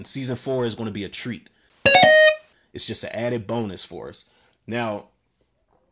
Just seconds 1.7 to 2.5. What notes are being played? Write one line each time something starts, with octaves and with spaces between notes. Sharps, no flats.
C#5
F#5
D#5